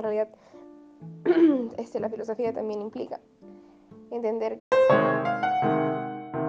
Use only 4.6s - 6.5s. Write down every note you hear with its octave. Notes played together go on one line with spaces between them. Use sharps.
C5
C3 D#3 G#3 C#5
F5
F#5
C3 D#3 G#3
C3 D#3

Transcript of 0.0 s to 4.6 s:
realidad este, la filosofía también implica entender